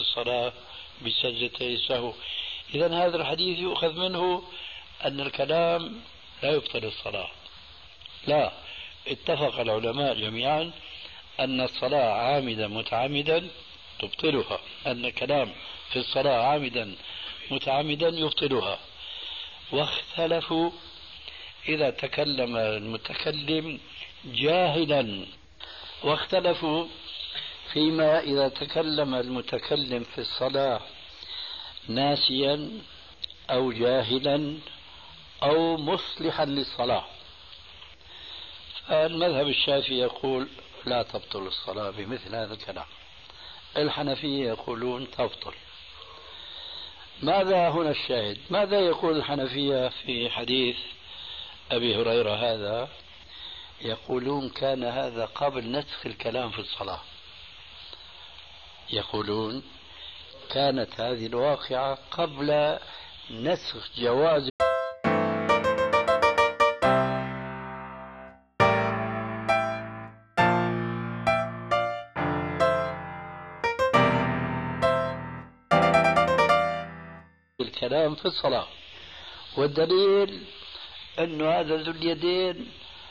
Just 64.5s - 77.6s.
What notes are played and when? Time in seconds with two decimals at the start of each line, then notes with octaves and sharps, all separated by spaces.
64.60 C5 E5
65.04 G2 E3 A3 C4
65.49 A#4 D5
65.64 C5
65.78 C5
65.93 A#4 D5
66.08 C5 E5
66.22 A#4 D5
66.38 A#4 D5
66.60 A#4 D5
66.82 C2 C3 G3 C4 C5 E5
68.60 A1 A2 G3 A#4 D5
69.49 E5 G5
70.37 A#1 A#2 F3 F5 A5
71.27 E5 G5
71.71 D5 F5
72.16 F1 F2 D3
72.60 C5 E5
73.64 A#4
73.79 C5
73.93 E1 E2 C3 G3 A#4 D5
74.82 C5 E5
75.71 E2 E3 G3 C4 D5 F5
75.82 D5 F5
75.94 E5 G5
76.04 E5 G5
76.16 D5 F5
76.28 C5
76.38 A#4 D5
76.49 D5 F5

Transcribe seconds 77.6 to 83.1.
الكلام في الصلاة. والدليل أن هذا ذو اليدين